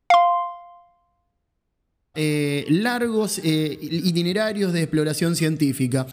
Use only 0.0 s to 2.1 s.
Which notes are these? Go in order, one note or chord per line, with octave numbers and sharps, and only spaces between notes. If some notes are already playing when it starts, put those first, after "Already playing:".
F5 C6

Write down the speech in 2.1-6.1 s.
eh, largos eh, itinerarios de exploración científica.